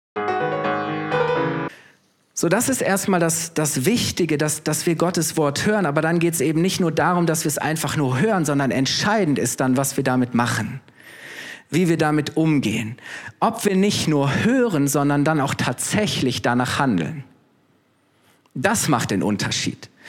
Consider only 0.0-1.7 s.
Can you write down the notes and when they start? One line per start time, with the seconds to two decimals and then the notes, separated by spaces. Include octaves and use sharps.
0.16 G#2 G#4
0.28 F#4
0.40 D#3 B4
0.52 C#5
0.64 G#2 C#5
0.88 D#3
1.11 D#2 B4
1.20 A#4
1.28 B4
1.36 C#3 E3